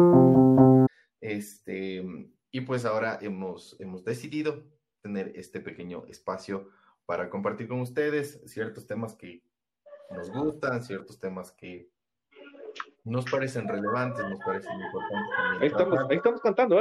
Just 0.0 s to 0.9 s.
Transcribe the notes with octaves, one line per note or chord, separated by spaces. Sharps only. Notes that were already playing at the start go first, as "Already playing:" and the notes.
Already playing: F3
C3
C3
C3